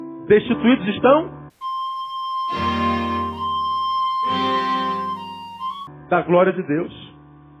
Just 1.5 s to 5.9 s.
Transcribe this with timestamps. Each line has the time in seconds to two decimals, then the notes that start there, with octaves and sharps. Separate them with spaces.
1.61 C6
2.49 F2 D#3 G3 A#3 F4
3.32 A#5
3.38 C6
4.26 G2 F3 G#3 C4 G4
5.16 A#5
5.59 C6
5.70 C#6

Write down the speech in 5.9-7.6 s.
da glória de Deus.